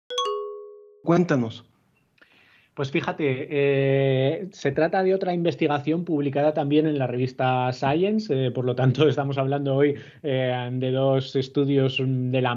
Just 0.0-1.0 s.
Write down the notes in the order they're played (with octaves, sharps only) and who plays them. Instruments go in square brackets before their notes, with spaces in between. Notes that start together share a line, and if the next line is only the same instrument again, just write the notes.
[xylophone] B4
C#6
G#4